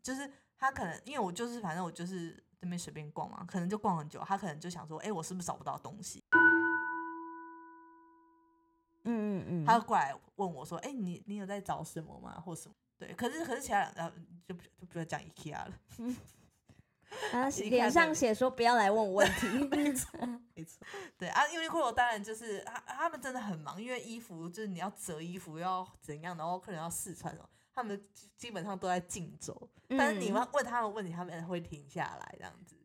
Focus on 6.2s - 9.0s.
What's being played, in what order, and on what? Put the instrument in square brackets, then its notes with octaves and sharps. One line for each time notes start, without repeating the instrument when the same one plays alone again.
[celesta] E4 B5 F#6